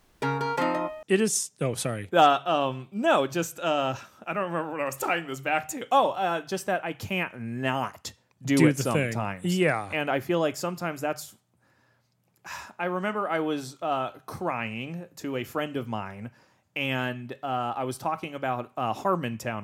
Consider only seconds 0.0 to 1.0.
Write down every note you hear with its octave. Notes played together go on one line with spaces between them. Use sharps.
C#3 A#4
A#4
F3 C4 D#4 C5
D#5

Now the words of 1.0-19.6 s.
It is. Oh, sorry. Uh, um, no, just uh, I don't remember what I was tying this back to. Oh, uh, just that I can't not do, Do it the thing. sometimes. Yeah. and I feel like sometimes that's. I remember I was uh, crying to a friend of mine, and uh, I was talking about uh, Harmontown.